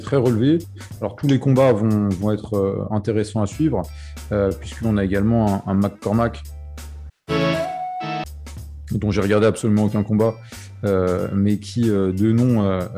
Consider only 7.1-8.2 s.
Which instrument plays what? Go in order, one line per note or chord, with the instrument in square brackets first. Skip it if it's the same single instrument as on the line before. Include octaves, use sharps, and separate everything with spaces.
[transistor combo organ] E2 C#3 E3 A3 C#4 [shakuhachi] A4
[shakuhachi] C#5
E5
F#5
[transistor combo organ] D#3 A3 E4